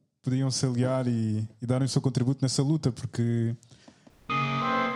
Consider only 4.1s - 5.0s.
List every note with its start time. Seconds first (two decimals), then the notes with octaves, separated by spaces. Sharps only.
4.30 C#3 A#3 G#4 D6 D#6
4.61 C4 C#4 E4 B4 C5